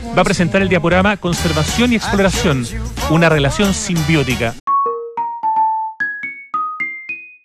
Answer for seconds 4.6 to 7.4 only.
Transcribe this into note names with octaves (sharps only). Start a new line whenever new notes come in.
C#6
A#4
A#5
A5
A5
G#6
C#7
D#6
C7
D#7